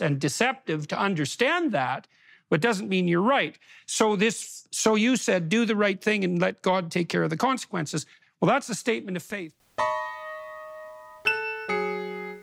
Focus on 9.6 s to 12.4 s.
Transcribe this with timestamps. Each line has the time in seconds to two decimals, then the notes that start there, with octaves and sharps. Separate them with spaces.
9.78 D#5 A5 B5 C#6
11.25 A4 F#6 E7
11.68 F#3 G#4 C#7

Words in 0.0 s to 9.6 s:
and deceptive to understand that, but doesn't mean you're right. So this, so you said, do the right thing and let God take care of the consequences. Well, that's a statement of faith.